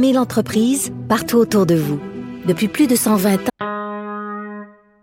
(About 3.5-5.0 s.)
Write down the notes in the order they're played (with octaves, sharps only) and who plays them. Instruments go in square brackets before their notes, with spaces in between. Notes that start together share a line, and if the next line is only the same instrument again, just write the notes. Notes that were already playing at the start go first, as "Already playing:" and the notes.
[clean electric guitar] G#3